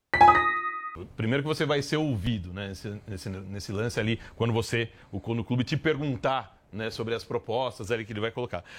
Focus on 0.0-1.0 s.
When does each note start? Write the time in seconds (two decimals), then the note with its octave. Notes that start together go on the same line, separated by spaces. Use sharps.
0.14 B6
0.21 G#5
0.28 D#6
0.35 A#6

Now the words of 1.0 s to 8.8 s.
Primeiro que você vai ser ouvido, né? Nesse, nesse, nesse lance ali, quando você, o, quando o clube te perguntar né, sobre as propostas ali que ele vai colocar.